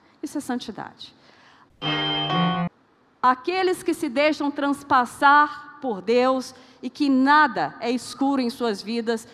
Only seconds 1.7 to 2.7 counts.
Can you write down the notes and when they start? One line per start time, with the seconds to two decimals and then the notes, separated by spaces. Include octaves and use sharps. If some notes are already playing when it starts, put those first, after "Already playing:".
1.82 G2 D3 A#3 G7
2.30 F3 F#4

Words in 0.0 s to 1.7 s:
Isso é santidade.